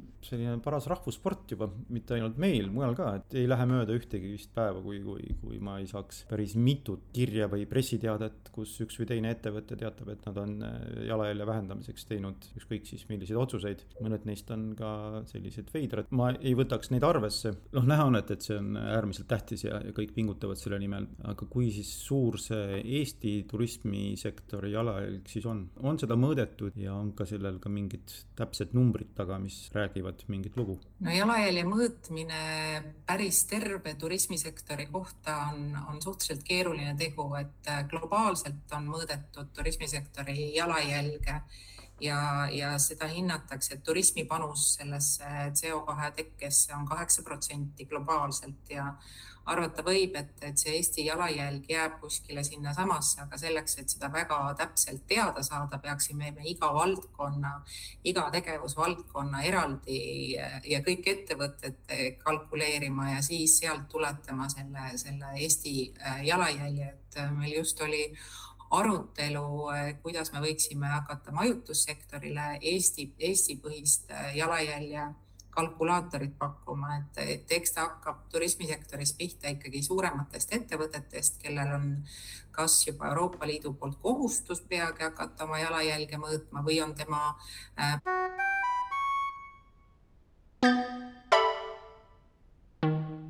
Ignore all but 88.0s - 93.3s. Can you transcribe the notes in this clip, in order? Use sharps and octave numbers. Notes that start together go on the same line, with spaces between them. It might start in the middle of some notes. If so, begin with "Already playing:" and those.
F#4
G5
B5
C#6
B3 G6 A6
G4 A4 D5 E5 B5
D#3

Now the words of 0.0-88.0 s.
selline paras rahvussport juba, mitte ainult meil, mujal ka, et ei lähe mööda ühtegi vist päeva, kui, kui, kui ma ei saaks päris mitut kirja või pressiteadet, kus üks või teine ettevõte teatab, et nad on äh, jalajälje vähendamiseks teinud ükskõik siis milliseid otsuseid. mõned neist on ka sellised veidrad, ma ei võtaks neid arvesse. noh, näha on, et, et see on äärmiselt tähtis ja, ja kõik pingutavad selle nimel, aga kui siis suur see Eesti turismisektori jalajälg siis on, on seda mõõdetud ja on ka sellel ka mingid täpsed numbrid taga, mis räägivad mingit lugu? no jalajälje mõõtmine päris terve turismisektori kohta on, on suhteliselt keeruline tegu, et äh, globaalselt on mõõdetud turismisektori jalajälge ja, ja seda hinnatakse, et turismi panus sellesse CO2 tekkesse on kaheksa protsenti globaalselt ja arvata võib, et, et see Eesti jalajälg jääb kuskile sinnasamasse, aga selleks, et seda väga täpselt teada saada, peaksime me iga valdkonna, iga tegevusvaldkonna eraldi ja kõik ettevõtted kalkuleerima ja siis sealt tuletama selle, selle Eesti äh, jalajälje, et meil just oli arutelu, äh, kuidas me võiksime hakata majutussektorile Eesti, Eesti-põhist äh, jalajälje kalkulaatorit pakkuma, et, et eks ta hakkab turismisektoris pihta ikkagi suurematest ettevõtetest, kellel on kas juba Euroopa Liidu poolt kohustus peagi hakata oma jalajälge mõõtma või on tema äh,